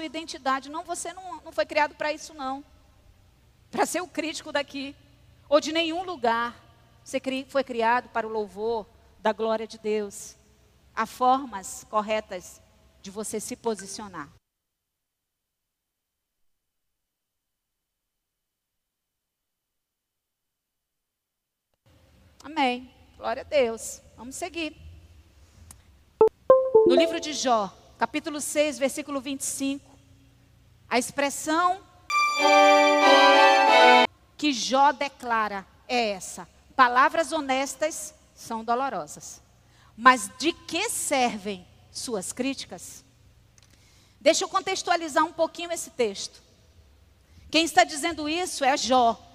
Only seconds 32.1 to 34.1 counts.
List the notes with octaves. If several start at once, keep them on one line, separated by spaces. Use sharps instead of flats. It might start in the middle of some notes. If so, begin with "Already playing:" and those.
Already playing: D6
D4 G4
C#4 E4 G4 B5
A5
B3 E4 A4 F#5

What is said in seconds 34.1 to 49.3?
que Jó declara é essa: palavras honestas são dolorosas, mas de que servem suas críticas? Deixa eu contextualizar um pouquinho esse texto. Quem está dizendo isso é Jó.